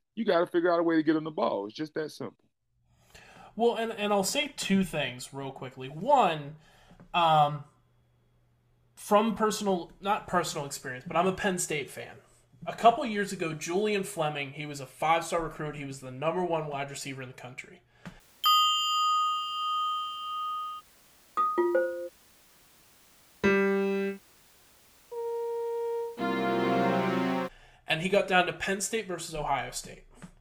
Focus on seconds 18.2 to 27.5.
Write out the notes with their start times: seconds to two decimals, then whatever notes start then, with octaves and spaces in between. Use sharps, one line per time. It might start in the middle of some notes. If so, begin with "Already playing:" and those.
18.44 D#6 G7
21.37 D#6
21.58 F4
21.75 C5
23.44 G3
25.13 A#4
26.19 C2 C3 F#3 A#3 C4 F4